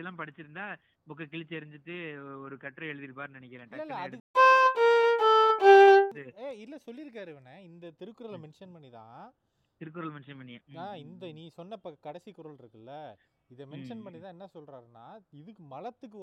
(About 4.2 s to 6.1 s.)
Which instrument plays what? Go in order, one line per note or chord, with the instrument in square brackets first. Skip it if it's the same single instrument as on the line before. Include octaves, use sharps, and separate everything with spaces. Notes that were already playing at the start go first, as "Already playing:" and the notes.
[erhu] C5
A#4
A4
G4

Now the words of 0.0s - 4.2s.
எல்லாம் படிச்சிருந்தா புக்கை கிழிச்சு எறிஞ்சிட்டு ஒரு கட்டுரை எழுதியிருப்பாருன்னு நினைக்கிறேன்